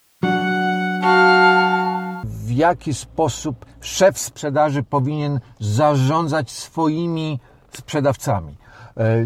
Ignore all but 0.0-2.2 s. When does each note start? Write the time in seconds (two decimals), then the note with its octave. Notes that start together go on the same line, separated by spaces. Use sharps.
0.23 F#3 D4 F#5
1.02 F#4 F5 A5